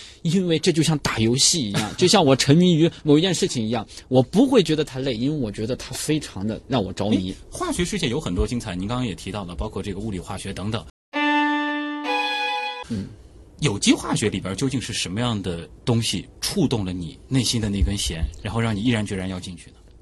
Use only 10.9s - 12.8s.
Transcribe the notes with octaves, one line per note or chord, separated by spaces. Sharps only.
D4
B4 G#5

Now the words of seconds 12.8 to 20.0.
嗯，有机化学里边究竟是什么样的东西触动了你内心的那根弦，然后让你毅然决然要进去呢？